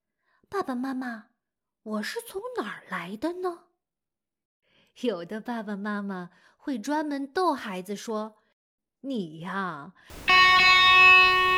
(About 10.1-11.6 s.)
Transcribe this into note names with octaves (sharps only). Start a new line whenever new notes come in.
F#4
F#4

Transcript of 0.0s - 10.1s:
爸爸妈妈，我是从哪儿来的呢？有的爸爸妈妈会专门逗孩子说。你呀，